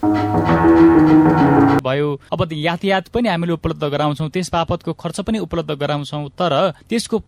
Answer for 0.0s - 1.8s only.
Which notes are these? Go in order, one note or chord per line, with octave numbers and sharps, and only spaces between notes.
G#2
G#2
E2
E2
E3
E3
D#3
D#3
E2
C#3
A2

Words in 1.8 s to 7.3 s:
भयो। अब यातायात पनि हामीले उपलब्ध गराउँछौँ त्यस बापतको खर्च पनि उपलब्ध गराउँछौँ। तर त्यसको